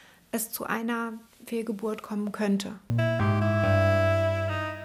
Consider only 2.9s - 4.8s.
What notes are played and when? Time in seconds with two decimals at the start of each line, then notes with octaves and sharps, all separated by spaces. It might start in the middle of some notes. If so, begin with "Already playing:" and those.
Already playing: A#2
2.99 E4
3.19 G#2 G4
3.42 E4
3.63 G2
4.49 D#4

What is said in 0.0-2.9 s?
es zu einer Fehlgeburt kommen könnte.